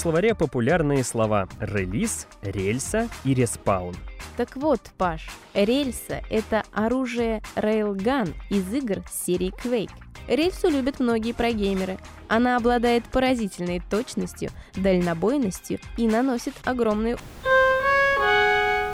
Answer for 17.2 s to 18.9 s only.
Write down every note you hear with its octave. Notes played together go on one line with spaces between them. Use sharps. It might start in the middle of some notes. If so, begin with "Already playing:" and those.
C5
C#5
G#4 F#5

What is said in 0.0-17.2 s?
словаре популярные слова «релиз», «рельса» и «респаун». Так вот, Паш, рельса— это оружие Railgun из игр серии Quake. Рельсу любят многие прогеймеры. Она обладает поразительной точностью, дальнобойностью и наносит огромный